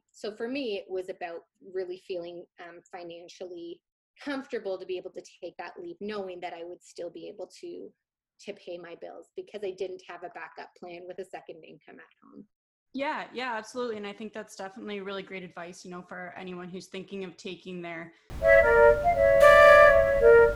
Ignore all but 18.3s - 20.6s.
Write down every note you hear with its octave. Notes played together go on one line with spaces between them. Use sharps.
C#5 E5
A#4 D5
F5
C#5 E5
D5
A#4 D5